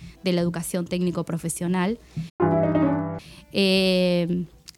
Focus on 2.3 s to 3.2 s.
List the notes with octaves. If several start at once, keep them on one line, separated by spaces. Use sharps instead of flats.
G2 E3 F4
E4
D#4
D#4
C#4
D4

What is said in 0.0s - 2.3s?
de la educación técnico profesional.